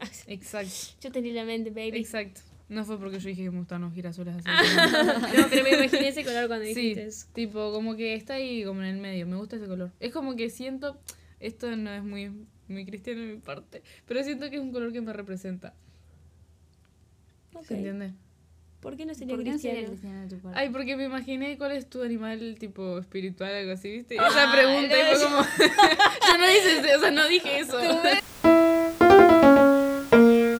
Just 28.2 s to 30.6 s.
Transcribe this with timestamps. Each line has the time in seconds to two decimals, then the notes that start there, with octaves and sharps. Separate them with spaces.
28.44 E4
29.01 F4
29.10 G4
29.19 F4
29.29 E4
29.43 C#4
29.56 C#4
30.12 A#3